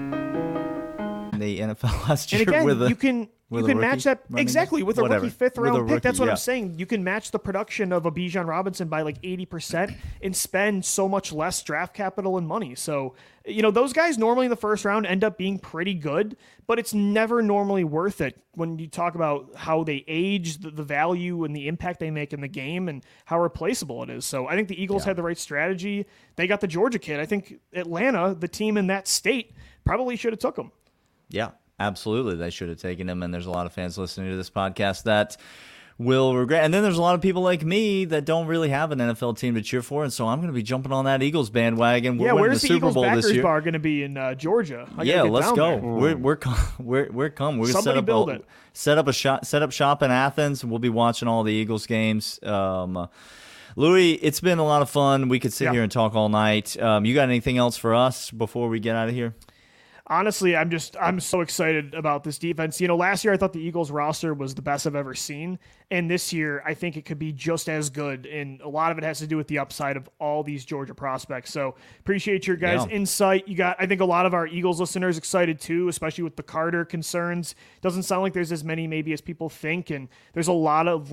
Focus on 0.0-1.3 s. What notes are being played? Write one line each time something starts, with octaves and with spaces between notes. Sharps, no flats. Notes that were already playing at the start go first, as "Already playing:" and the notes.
Already playing: C#3
D#4
E3
D#4
D#4
G#3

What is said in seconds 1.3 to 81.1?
in the NFL last year. And again, with a, you can you can match that exactly with a Whatever. rookie fifth round rookie, pick. That's what yeah. I'm saying. You can match the production of a Bijan Robinson by like 80% and spend so much less draft capital and money. So, you know, those guys normally in the first round end up being pretty good, but it's never normally worth it when you talk about how they age, the, the value and the impact they make in the game and how replaceable it is. So I think the Eagles yeah. had the right strategy. They got the Georgia kid. I think Atlanta, the team in that state, probably should have took him. Yeah, absolutely they should have taken him. And there's a lot of fans listening to this podcast that will regret. And then there's a lot of people like me that don't really have an NFL team to cheer for, and so I'm going to be jumping on that Eagles bandwagon. We're yeah, where's the, the Super Eagles Bowl this year. bar going to be in uh, Georgia? yeah, let's go. We're we're we're we're come. We're Somebody set up a, it. Set up a shop. Set up shop in Athens. We'll be watching all the Eagles games. Um, Louis, it's been a lot of fun. We could sit yeah. here and talk all night. Um, you got anything else for us before we get out of here? Honestly, I'm just I'm so excited about this defense. You know, last year I thought the Eagles roster was the best I've ever seen, and this year I think it could be just as good. And a lot of it has to do with the upside of all these Georgia prospects. So appreciate your guys' yeah. insight. You got I think a lot of our Eagles listeners excited too, especially with the Carter concerns. Doesn't sound like there's as many maybe as people think, and there's a lot of